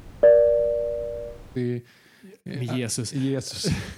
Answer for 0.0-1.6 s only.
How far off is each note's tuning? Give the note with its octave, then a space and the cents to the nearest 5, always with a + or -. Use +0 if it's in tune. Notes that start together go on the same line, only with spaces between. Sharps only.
A#4 +30 D5 +0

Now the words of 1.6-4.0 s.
i... Med Jesus. Jesus.